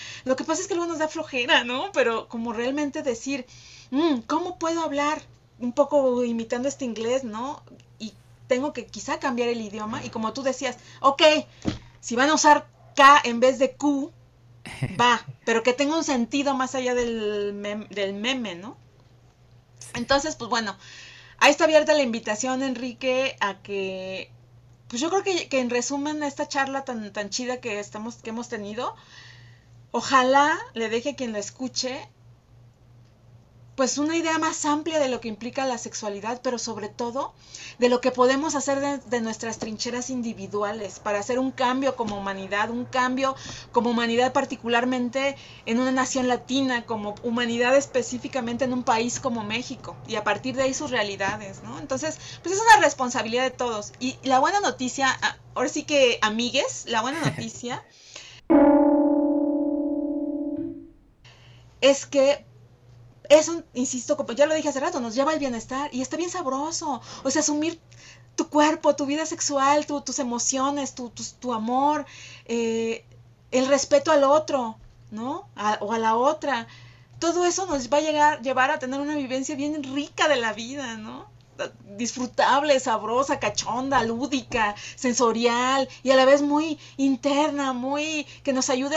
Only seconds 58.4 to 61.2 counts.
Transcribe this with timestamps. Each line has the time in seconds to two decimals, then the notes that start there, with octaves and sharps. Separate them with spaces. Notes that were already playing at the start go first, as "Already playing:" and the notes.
58.50 C#4 D4 E4